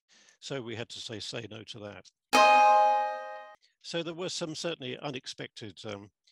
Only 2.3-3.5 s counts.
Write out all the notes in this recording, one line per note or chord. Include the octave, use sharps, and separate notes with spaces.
C5 D#5 G#5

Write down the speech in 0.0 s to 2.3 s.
so we had to say say no to that.